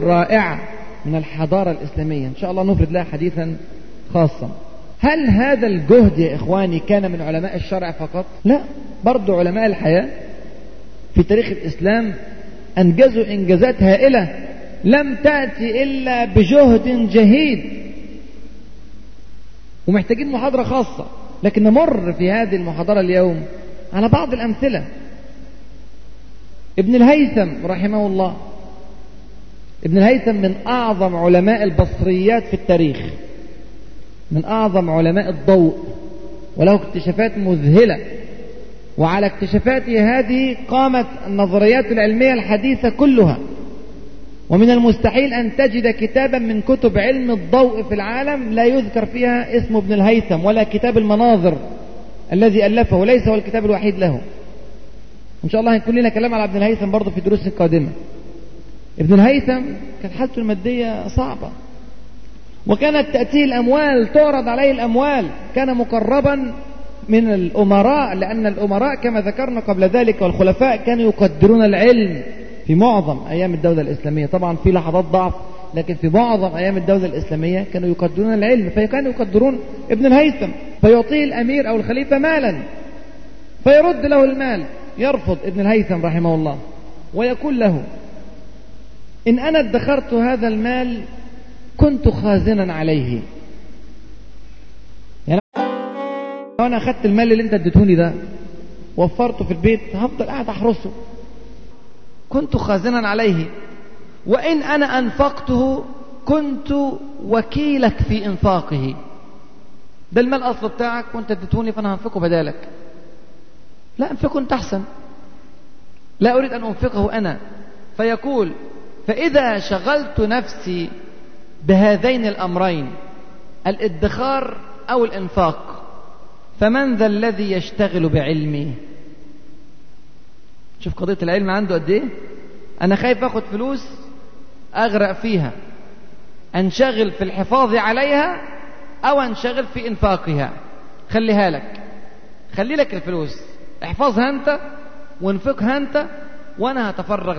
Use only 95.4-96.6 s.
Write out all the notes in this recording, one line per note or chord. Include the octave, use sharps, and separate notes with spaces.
G#3 B3 C4 D4 G4 B4
C#4